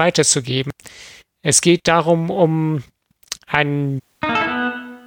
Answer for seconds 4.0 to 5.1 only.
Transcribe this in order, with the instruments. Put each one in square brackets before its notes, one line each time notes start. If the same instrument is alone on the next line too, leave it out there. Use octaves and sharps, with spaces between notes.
[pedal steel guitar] D#4
A#3
A4
E4
B3